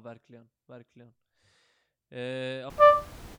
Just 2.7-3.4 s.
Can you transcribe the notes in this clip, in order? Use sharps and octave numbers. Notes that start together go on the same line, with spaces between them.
D5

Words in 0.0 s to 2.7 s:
verkligen, verkligen. Eh, ja